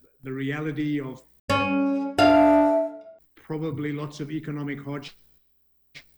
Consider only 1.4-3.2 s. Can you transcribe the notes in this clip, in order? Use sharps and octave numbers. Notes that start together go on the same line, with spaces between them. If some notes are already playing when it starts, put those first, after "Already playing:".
C#4
D4 E5 F5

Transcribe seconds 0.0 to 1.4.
the reality of